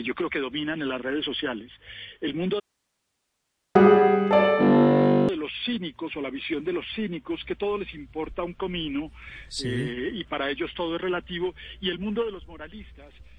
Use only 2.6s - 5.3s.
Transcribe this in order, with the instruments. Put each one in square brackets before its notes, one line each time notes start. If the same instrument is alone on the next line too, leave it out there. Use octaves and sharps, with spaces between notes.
[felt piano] G3 G#4 F#5
A4 D5
[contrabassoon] G1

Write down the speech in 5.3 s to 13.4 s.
de los cínicos o la visión de los cínicos, que todo les importa un comino eh, y para ellos todo es relativo, y el mundo de los moralistas